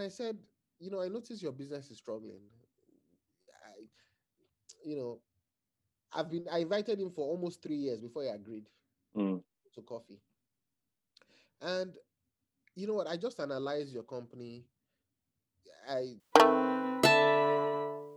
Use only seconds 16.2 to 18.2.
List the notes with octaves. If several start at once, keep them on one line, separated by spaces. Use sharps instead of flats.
D#3 A3 C4 B4
D3 E5 A5 B5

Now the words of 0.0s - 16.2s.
I said, you know, I noticed your business is struggling. I, you know, I've been I invited him for almost three years before he agreed. Mm. to coffee. And you know what? I just analyzed your company. I,